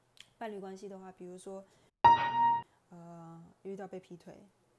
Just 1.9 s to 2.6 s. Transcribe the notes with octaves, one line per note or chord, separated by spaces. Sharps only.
A#5